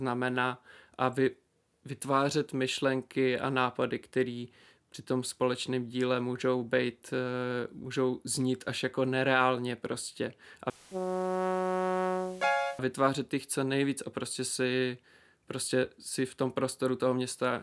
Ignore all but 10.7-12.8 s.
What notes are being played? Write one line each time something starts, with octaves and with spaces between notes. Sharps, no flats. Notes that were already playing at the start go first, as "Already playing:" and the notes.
F#3
C#5 F5 G#5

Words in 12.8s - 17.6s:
vytvářet jich co nejvíc a prostě si prostě si v tom prostoru toho města